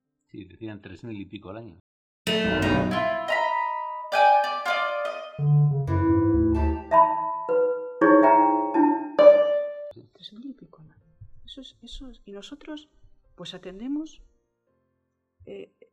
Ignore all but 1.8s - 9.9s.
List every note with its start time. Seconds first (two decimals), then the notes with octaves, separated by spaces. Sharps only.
2.27 A3
2.44 G#1 F#2
2.62 B1 G2 B2 D#4
2.91 E4 F4
3.28 D#5 A#5 B5
4.12 D5 G5 G#5
4.44 D5
4.66 F4 D5 D#5
5.05 D#5
5.39 D3
5.71 C#3
5.87 F#2 E3
6.10 G#2
6.33 D2
6.55 G#2 G4 A5
6.91 E5 A5 B5
7.49 B4
8.01 D#4 E4 G#4 C5 C#5 C#6
8.22 D#4 E5 G5 A#5
8.74 D4 E4 A5
9.19 D5